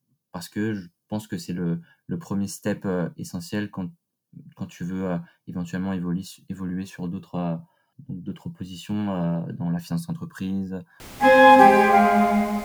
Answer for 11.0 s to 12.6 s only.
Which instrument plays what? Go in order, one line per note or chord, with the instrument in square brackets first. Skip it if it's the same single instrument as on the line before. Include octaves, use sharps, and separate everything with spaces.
[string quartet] C4 C5 [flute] G#5
[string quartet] G#3 [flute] G4
[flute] F5